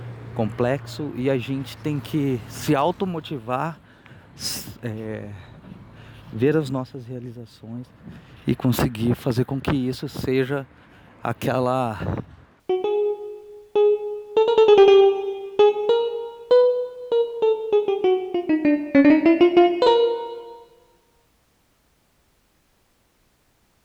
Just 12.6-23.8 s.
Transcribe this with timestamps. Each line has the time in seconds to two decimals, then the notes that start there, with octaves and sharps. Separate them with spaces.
12.69 F#4
12.84 G#4
13.76 G#4
14.37 A4
14.48 A#4
14.58 A4
14.68 G#4
14.78 G4
14.88 G4
15.59 G#4
15.89 A#4
16.51 B4
17.12 A#4
17.42 A4
17.73 G#4
17.88 G4
18.04 F#4
18.34 F4
18.49 D#4
18.65 D4
18.95 C#4
19.05 D4
19.10 D#4
19.26 E4
19.41 F4
19.57 F4
19.82 B4
19.86 A#4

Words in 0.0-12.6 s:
complexo e a gente tem que se automotivar, é, ver as nossas realizações e conseguir fazer com que isso seja aquela